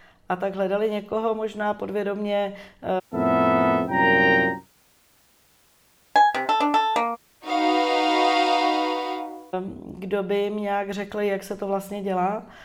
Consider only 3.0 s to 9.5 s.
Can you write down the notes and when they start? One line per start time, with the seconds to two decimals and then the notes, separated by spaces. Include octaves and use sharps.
3.14 F2 A2 B3 A4 A#4 E5
3.89 C2 F#2 A#2 G5 A#5
6.16 G#5
6.34 C3
6.49 A4
6.60 D4
6.74 A4
6.96 A#3
7.47 D#4 F#4 B4 F5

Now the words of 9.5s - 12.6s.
kdo by jim nějak řekl, jak se to vlastně dělá